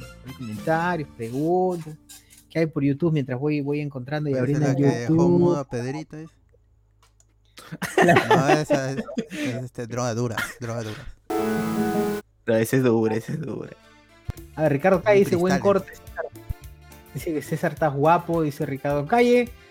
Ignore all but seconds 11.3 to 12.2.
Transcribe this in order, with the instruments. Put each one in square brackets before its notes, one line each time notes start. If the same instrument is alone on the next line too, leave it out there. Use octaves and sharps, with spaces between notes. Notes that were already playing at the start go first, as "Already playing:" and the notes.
Already playing: [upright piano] D#4 E4 F#4 G#4 A4
[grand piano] A2
E3
G#3
G#3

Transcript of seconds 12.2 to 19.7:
No, ese es duro, ese es duro. A ver, Ricardo Calle dice buen corte. César. Dice que César está guapo, dice Ricardo Calle.